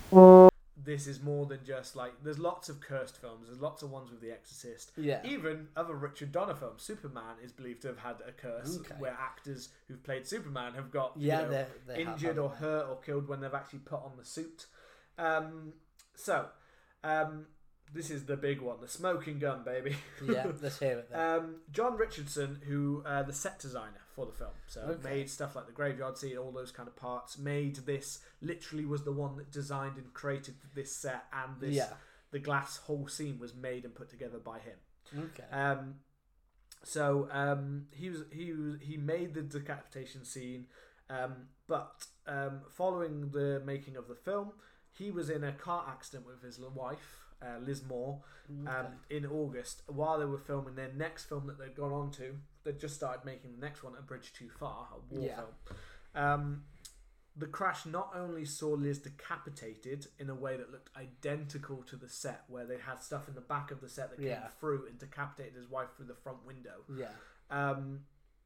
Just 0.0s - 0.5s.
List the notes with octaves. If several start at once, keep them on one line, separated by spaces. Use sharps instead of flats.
F#3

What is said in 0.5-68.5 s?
this is more than just like. There's lots of cursed films. There's lots of ones with The Exorcist. Yeah. Even other Richard Donner films. Superman is believed to have had a curse Okay. where actors who've played Superman have got you Yeah, know, they- they have, injured or haven't hurt or killed when they've actually put on the suit. Um, so, um, this is the big one, the smoking gun, baby. yeah, let's hear it then. Um, John Richardson, who uh, the set designer for the film, so Okay. made stuff like the graveyard scene, all those kind of parts. Made this literally was the one that designed and created this set, and this Yeah. the glass whole scene was made and put together by him. okay. Um, so um, he was he was he made the decapitation scene, um, but um, following the making of the film, he was in a car accident with his wife, uh, Liz Moore, um, in August while they were filming their next film that they'd gone on to. They'd just started making the next one, A Bridge Too Far, a war Yeah. film. Um, the crash not only saw Liz decapitated in a way that looked identical to the set, where they had stuff in the back of the set that came Yeah. through and decapitated his wife through the front window. yeah. Um,